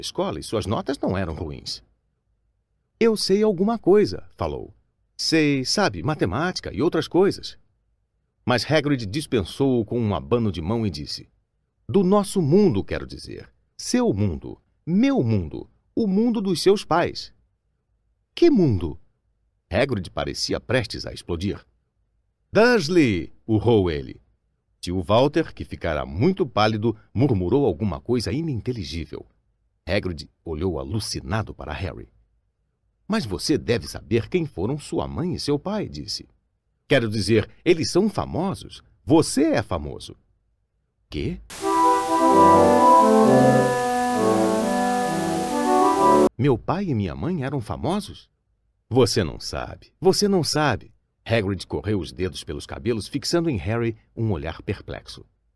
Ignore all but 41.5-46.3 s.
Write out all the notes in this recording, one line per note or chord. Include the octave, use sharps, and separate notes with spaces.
E4 G4
G4 B4
E4 G4
C4 E4
F#2 E3 G3 E4 G4
B3 D4
C4 E4
A3 C4
D2 C3 G3 B3
A2 G3 A3
B3
A3
G3 B3
F#2 E3 G3
B3 D4
D4 F#4
E4 G4
D2 D3 F#3 E4 G4